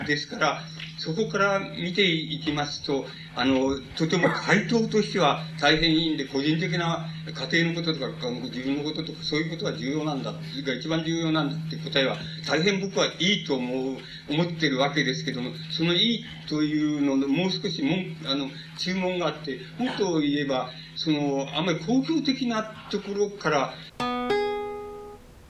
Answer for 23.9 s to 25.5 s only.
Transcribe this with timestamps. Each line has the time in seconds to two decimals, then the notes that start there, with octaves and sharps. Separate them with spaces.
24.00 B3
24.30 G#4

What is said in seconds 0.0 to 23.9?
ですから、そこから見ていきますと、あの、とても回答としては大変いいんで、個人的な家庭のこととか、自分のこととか、そういうことが重要なんだ、それが一番重要なんだって答えは、大変僕はいいと思う、思ってるわけですけども、そのいいというのの、もう少しも、あの、注文があって、もっと言えば、その、あんまり公共的なところから、